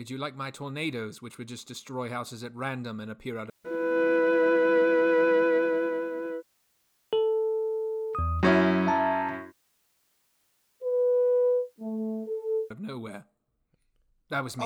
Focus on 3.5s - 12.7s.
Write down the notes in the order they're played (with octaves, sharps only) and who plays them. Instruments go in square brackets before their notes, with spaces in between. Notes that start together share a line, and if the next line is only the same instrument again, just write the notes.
[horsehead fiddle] E4 B4
[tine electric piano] A4
E2 D#6
[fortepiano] F#2 C#4 E4 [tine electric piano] F#3
[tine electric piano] E5 A5 A#5
[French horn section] B4
A3
A4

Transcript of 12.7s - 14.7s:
of nowhere? That was me.